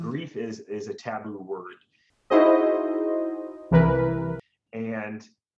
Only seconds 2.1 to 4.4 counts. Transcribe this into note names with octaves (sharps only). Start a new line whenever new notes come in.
D#4 E4 F#4 G#4 C5 D#5
C2 E3 A#4 B4